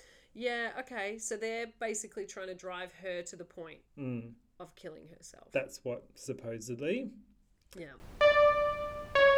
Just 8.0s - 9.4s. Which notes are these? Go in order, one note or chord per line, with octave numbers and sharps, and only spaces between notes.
D5
C#5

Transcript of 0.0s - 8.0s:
Yeah. Okay. So they're basically trying to drive her to the point Mm. of killing herself. That's what supposedly yeah.